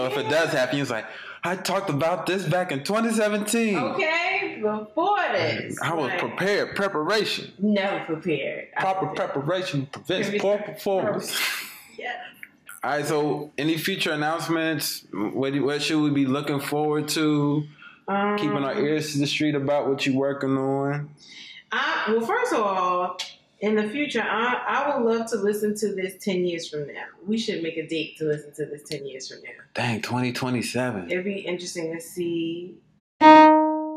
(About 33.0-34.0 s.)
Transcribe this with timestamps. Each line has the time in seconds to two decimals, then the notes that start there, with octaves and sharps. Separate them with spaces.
33.22 D#4